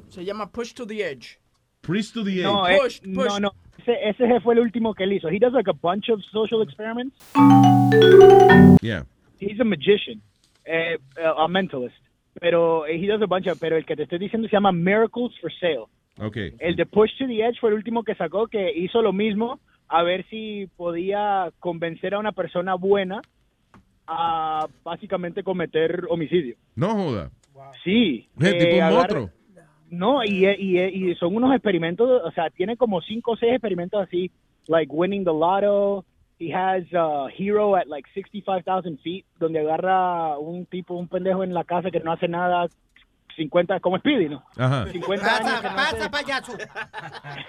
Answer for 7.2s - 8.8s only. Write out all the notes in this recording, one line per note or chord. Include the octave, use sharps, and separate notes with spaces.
B2 G3 C#4 A5
G5
F#5
A4
F#4
G4
F#5
G5
F#5
F#2 D3 F#3 B3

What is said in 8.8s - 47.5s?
Yeah. He's a magician, eh, a mentalist. Pero eh, he does a bunch of, pero el que te estoy diciendo se llama Miracles for Sale. Ok. El de Push to the Edge fue el último que sacó que hizo lo mismo a ver si podía convencer a una persona buena a básicamente cometer homicidio. No joda. Sí. Eh, tipo un agarra- monstruo. No, y, y, y son unos experimentos, o sea, tiene como cinco o seis experimentos así, like winning the lotto. He has a hero at like 65,000 feet, donde agarra un tipo, un pendejo en la casa que no hace nada, 50, como Speedy, ¿no? Ajá. 50 años, que no hace, payaso.